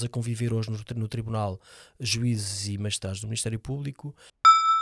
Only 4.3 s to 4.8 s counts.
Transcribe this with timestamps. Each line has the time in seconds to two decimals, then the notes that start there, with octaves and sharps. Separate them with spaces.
4.45 E6